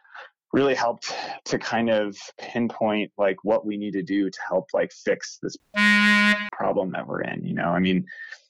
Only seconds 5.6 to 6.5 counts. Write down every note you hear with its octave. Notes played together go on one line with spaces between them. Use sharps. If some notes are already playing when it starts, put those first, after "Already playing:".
G#3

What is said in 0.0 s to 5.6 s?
really helped to kind of pinpoint like what we need to do to help like fix this